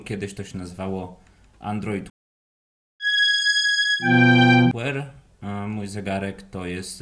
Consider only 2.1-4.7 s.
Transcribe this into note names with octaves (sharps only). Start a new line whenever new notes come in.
G#6
B2 F3 G5